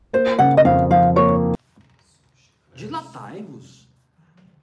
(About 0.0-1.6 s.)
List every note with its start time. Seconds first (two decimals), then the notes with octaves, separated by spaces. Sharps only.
0.13 A#3 C5
0.39 C#3 F#5
0.57 D#5
0.65 F2 F5
0.90 F3 F5
1.16 A#3 C#5